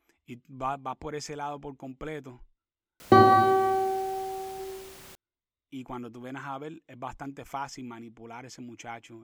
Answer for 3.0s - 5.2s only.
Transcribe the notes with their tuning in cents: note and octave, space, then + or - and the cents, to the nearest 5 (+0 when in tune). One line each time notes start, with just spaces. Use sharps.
G4 -40